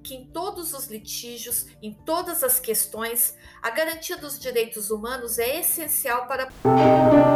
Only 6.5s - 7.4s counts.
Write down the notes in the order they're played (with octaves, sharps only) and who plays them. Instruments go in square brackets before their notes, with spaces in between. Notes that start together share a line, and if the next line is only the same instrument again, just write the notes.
[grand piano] C3 [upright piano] A4
[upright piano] D#4
[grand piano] C3
[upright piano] D#4
[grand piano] C3
[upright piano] D4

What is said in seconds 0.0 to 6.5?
que em todos os litígios, em todas as questões, a garantia dos direitos humanos é essencial para a